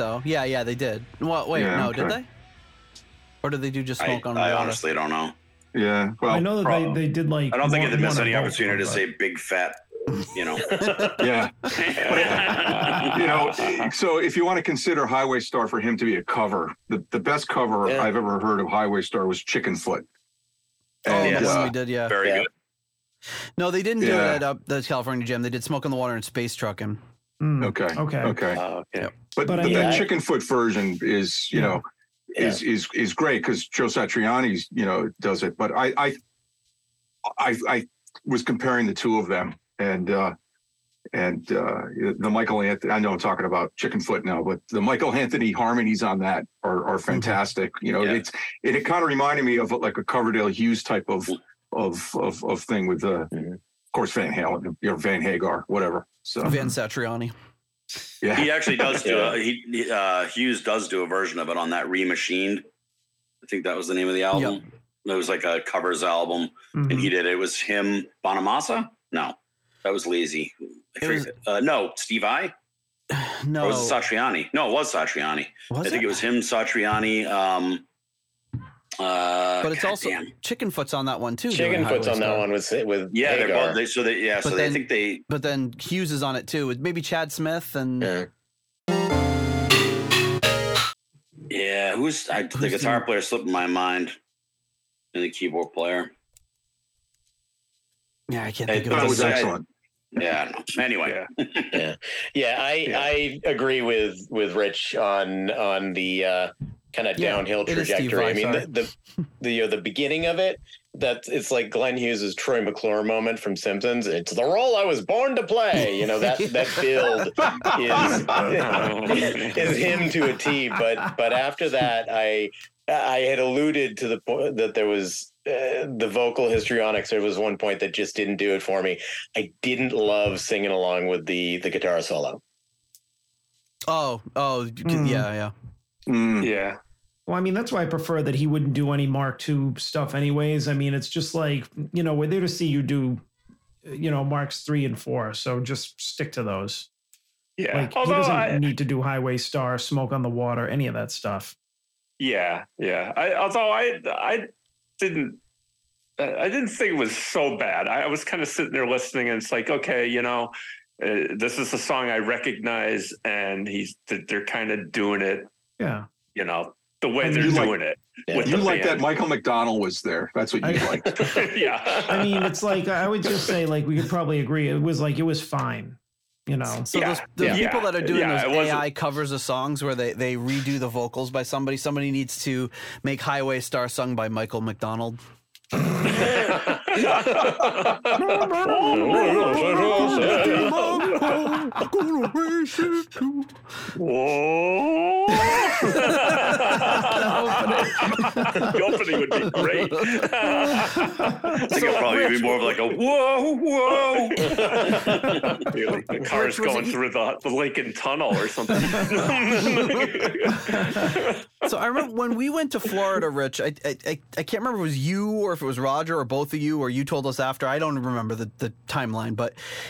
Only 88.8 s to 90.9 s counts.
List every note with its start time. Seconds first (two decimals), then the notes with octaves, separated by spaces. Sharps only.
88.88 F3 G3 G4 A#5
89.10 E2 C3 C4 D4 A4 F5
89.70 A2 C#3 G4
90.11 F#4
90.43 C#2 A#2 G#4 A#4 C#5 D#5
90.75 E6